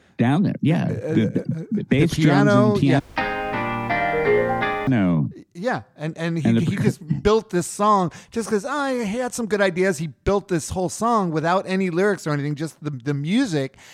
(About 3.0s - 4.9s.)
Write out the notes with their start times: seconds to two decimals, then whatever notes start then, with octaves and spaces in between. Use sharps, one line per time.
3.17 G#3 C4 D#4 G5
3.53 A#2 G3 D4
3.90 D#3 G3 D4 F5
4.01 F5
4.13 A#4
4.25 A#2 F3 C4 G#4
4.37 C5
4.49 G5
4.61 G#3 D4 G#4 D5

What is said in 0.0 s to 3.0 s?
Down there, yeah. Uh, uh, the, the bass piano, drums and yeah.